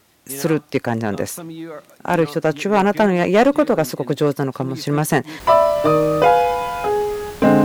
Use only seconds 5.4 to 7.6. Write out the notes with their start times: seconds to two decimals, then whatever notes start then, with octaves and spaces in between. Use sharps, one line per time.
5.47 D5 E5 B5
5.84 D#3 D5 D#6
6.22 B4 F5 G#5
6.84 G#4
7.42 D3 G#3 C4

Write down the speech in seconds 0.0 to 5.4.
するっていう感じなんです。ある人たちはあなたのやることがすごく上手なのかもしれません。